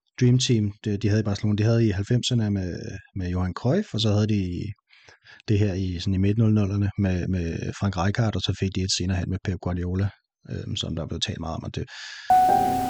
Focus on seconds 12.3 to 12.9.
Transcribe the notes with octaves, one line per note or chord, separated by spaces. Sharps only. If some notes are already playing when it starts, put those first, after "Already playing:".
Already playing: F#5
G5